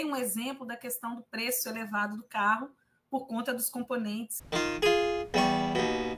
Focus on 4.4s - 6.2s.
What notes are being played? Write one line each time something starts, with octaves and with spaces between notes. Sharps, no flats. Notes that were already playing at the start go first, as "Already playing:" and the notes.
D#3 F4
F4 G#4
E2 G3 C#6
D#2 B2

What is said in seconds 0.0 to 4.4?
um exemplo da questão do preço elevado do carro por conta dos componentes